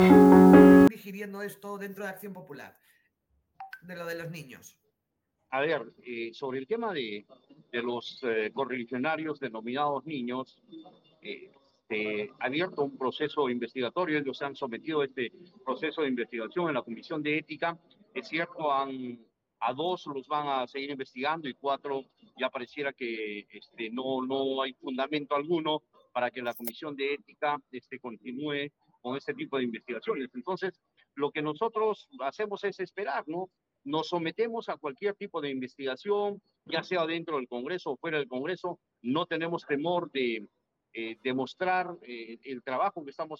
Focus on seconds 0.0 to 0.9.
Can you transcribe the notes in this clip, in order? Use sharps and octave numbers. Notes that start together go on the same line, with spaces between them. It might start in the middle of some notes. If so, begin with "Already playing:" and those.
Already playing: F#3
C#4 G#4
F#3
C#4 G#4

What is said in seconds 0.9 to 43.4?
digiriendo esto dentro de Acción Popular? De lo de los niños. A ver, eh, sobre el tema de, de los eh, correligionarios denominados niños, eh, se ha abierto un proceso investigatorio, ellos se han sometido a este proceso de investigación en la Comisión de Ética es cierto, han, a dos los van a seguir investigando y cuatro ya pareciera que este, no, no hay fundamento alguno para que la Comisión de Ética este, continúe con este tipo de investigaciones. Entonces, lo que nosotros hacemos es esperar, ¿no? Nos sometemos a cualquier tipo de investigación, ya sea dentro del Congreso o fuera del Congreso, no tenemos temor de eh, demostrar eh, el trabajo que estamos